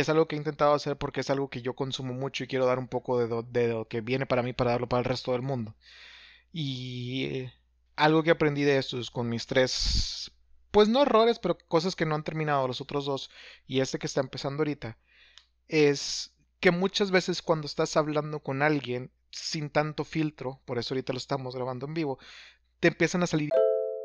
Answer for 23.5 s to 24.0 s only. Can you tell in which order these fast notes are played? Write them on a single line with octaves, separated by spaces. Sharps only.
E5 C5 A4